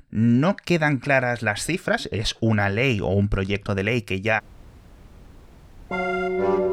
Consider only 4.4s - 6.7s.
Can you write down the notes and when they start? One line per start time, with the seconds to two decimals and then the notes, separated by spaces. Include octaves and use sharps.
5.91 F#3 F5
6.37 G2 G3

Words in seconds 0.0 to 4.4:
no quedan claras las cifras, es una ley o un proyecto de ley que ya